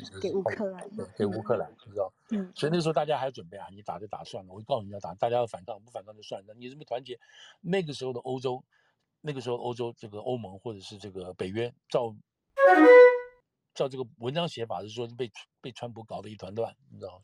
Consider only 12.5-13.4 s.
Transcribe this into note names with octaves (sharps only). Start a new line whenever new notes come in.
C#5
F#4
D#4
B4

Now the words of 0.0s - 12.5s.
给乌克兰，对，给乌克兰，知道？嗯，所以那个时候大家还要准备啊，你打就打算了，我就告诉你要打，大家要反抗，不反抗就算了。你这么团结，那个时候的欧洲，那个时候欧洲这个欧盟或者是这个北约，照